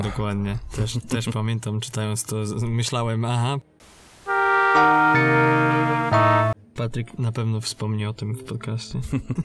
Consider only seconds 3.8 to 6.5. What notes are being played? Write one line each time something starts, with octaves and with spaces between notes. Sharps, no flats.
G4 A#4
D#3 F#5 A#5 D6
C3 A#3 A6 C#7
A2 D#4 A4 E5 C#6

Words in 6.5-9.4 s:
Patryk na pewno wspomni o tym w podcaście.